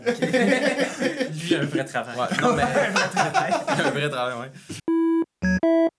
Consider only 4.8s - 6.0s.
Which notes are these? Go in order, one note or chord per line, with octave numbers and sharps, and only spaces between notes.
E4
D#2 F#3 G#6
E4 E5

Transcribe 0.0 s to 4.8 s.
Lui, a un vrai travail. Ouais, non, mais. un vrai travail, ouais.